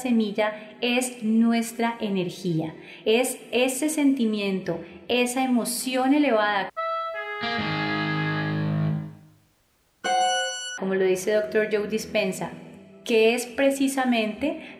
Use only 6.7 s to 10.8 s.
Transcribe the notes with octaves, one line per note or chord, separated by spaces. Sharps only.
E5
G#4
A#3
G#2 D#3
C5 F#5 F#6